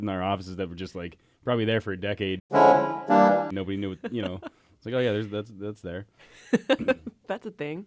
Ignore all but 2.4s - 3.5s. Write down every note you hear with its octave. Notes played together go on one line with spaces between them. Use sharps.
D3 F3 G#3 C#4 E4
E3 G3 A#3 D4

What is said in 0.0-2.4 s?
in our offices that were just like probably there for a decade.